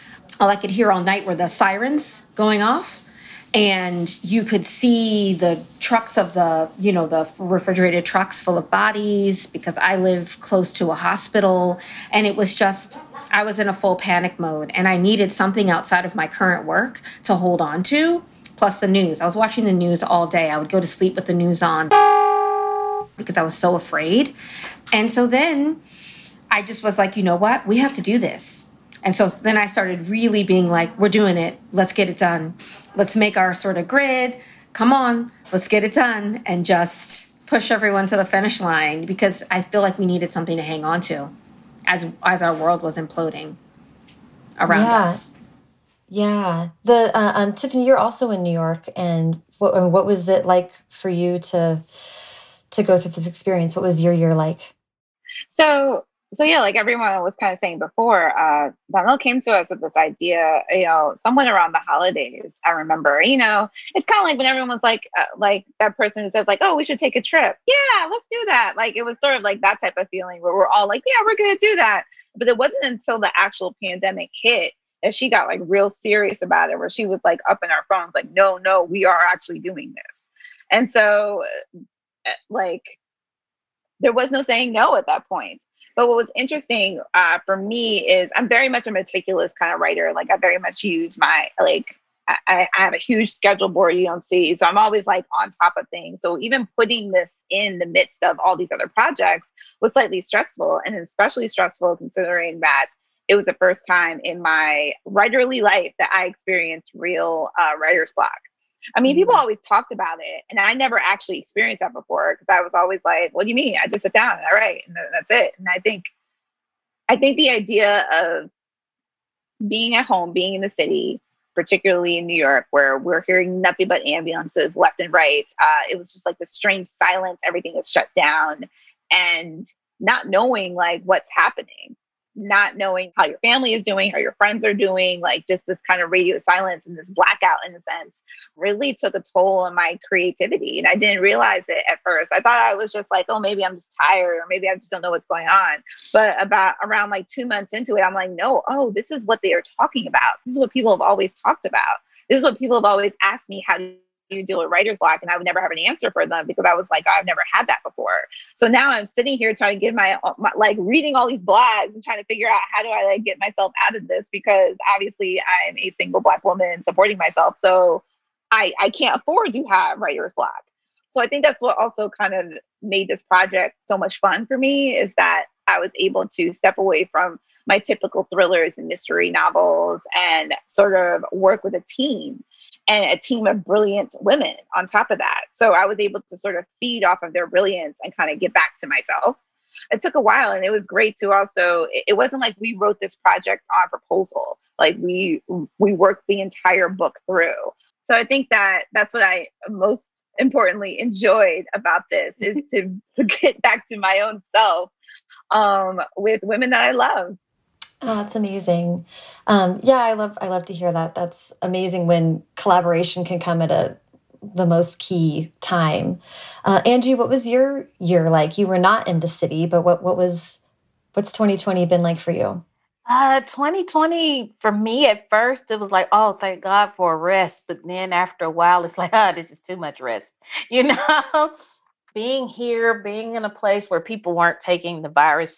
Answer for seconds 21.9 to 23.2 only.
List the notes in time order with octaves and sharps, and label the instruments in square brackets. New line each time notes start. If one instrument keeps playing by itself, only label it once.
[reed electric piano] G#4 G5 G#5 D6